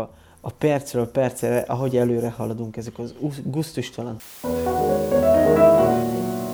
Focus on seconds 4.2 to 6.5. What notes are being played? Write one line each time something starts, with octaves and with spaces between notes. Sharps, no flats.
E2 B4 B5
F#4 F#5
D#3 G#3
C#5
E2 C#5
E5
D#4 D#5
D#3 G#3
E4 E5
A#2 F#4 F#5
F#3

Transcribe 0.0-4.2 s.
a, a percről percre, ahogy előre haladunk, ezek az gusztustalan